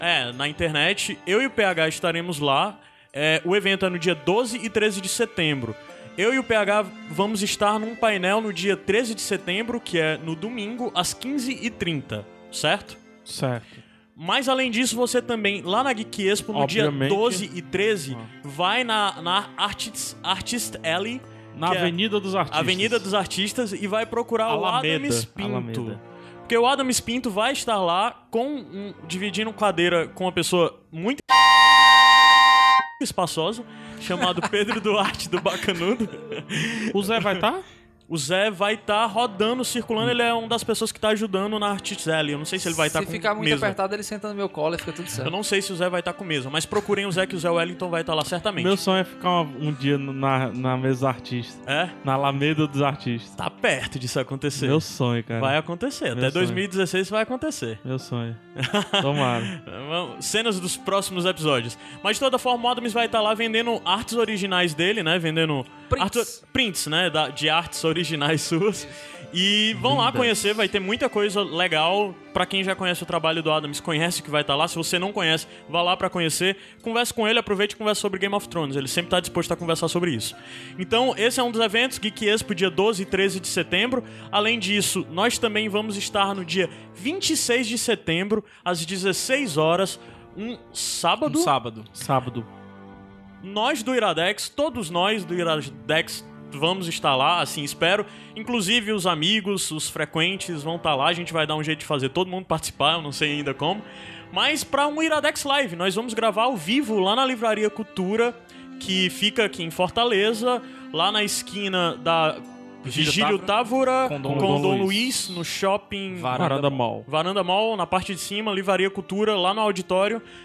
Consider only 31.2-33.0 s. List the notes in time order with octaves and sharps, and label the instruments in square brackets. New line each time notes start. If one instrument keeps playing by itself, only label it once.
[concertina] G5 C6 [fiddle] A#5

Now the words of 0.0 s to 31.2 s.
É, na internet. Eu e o PH estaremos lá. É, o evento é no dia 12 e 13 de setembro. Eu e o PH vamos estar num painel no dia 13 de setembro, que é no domingo, às 15h30, certo? Certo. Mas além disso, você também, lá na Geek Expo, no Obviamente. dia 12 e 13, Ah. vai na, na Artist, Artist Alley, Na é Avenida dos Artistas. Avenida dos Artistas, e vai procurar o Alameda, Adams Pinto. Alameda. Porque o Adams Pinto vai estar lá com um, dividindo cadeira com uma pessoa muito